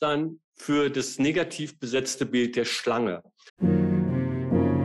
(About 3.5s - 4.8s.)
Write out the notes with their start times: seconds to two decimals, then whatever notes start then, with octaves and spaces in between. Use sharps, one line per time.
3.62 F#2 D#3 F3 F#3 A#3 D#4 A#4
4.07 C3
4.51 F#2 C#3 F3 A#3 D#4 A#4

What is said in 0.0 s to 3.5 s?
sein für das negativ besetzte Bild der Schlange?